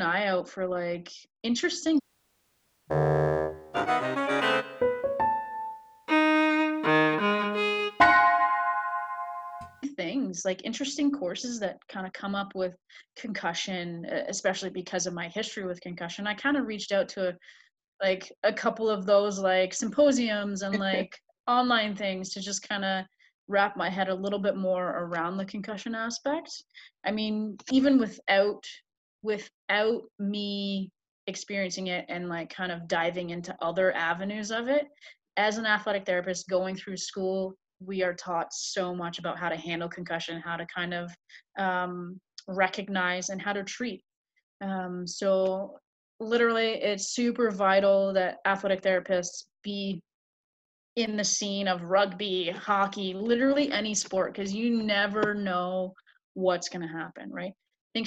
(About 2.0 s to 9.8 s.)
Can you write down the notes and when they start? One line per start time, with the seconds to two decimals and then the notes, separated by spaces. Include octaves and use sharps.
2.90 D#2 D3
3.74 D2 G#2 C3 B3 D4 F5
3.86 D#3 B3 D#5 E5 F#5
4.00 C3 D#4
4.16 C#4
4.27 C#3 C#4 D#4 F#4 G#4 D5
4.41 C#3 A3 B3 C4
4.81 B4
5.04 C#5
5.20 A5
6.09 D#4
6.84 D#3
7.21 G#3
7.55 G#4
8.00 F5 G#5 C6 F#6 A#6 C#7